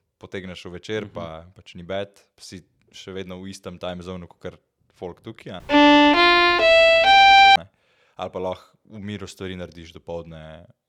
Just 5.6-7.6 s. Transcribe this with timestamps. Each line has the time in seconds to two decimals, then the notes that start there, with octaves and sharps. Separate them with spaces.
5.70 D4
6.15 F4
6.61 E5
7.06 G5